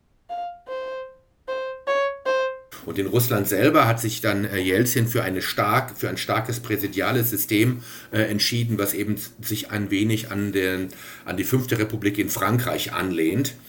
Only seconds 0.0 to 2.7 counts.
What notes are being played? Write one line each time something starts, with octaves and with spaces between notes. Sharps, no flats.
F5
C5
C5
C#5
C5